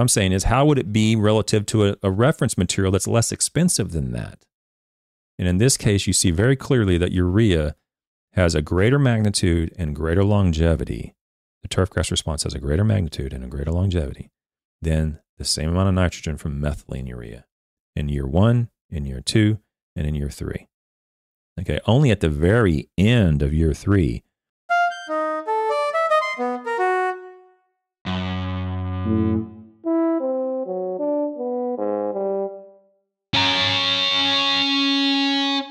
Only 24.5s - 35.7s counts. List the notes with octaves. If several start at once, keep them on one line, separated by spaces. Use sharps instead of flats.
F5
G6
D#4
A4
D5
E5
D#5
C6
B3
A#4
F#4
F#2
A2
E4
C4
F#3
D4
B3
G#2
G3
C#4 A#5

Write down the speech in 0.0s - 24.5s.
I'm saying is, how would it be relative to a, a reference material that's less expensive than that? And in this case, you see very clearly that urea has a greater magnitude and greater longevity. The turfgrass response has a greater magnitude and a greater longevity than the same amount of nitrogen from methylene urea in year one, in year two, and in year three. Okay, only at the very end of year three